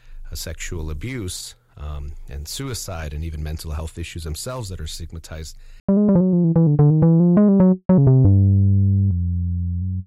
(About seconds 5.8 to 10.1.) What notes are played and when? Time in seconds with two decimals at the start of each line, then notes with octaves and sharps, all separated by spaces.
5.89 G3
5.97 G#3
6.09 G3
6.15 F3
6.21 F#3
6.33 F3
6.44 E3
6.56 E3
6.67 D3
6.79 D3
6.90 D#3
7.02 E3
7.20 F3
7.37 G#3
7.49 G3
7.60 F#3
7.89 F#3
7.98 C#3
8.07 C3
8.25 G2
9.11 F2
9.81 F#2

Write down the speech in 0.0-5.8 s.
uh, sexual abuse um, and suicide, and even mental health issues themselves that are stigmatized